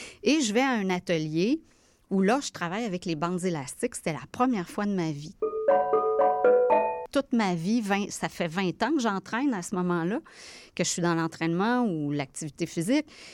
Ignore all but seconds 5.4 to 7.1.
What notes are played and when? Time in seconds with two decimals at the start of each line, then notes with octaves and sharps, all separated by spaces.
5.42 A4
5.68 C#5 F#5 B5
5.93 A4
6.19 C#5 F#5 B5
6.44 B4
6.70 E5 A5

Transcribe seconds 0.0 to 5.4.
Et je vais à un atelier où là, je travaille avec les bandes élastiques. C'était la première fois de ma vie.